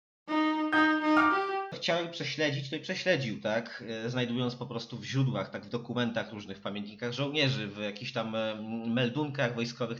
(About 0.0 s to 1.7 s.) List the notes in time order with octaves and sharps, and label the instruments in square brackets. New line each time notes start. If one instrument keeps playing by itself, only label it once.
[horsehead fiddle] D#4
[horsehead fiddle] D#4 [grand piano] D#6 G6
[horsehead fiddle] D#4
[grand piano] D6 F6
[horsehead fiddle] G4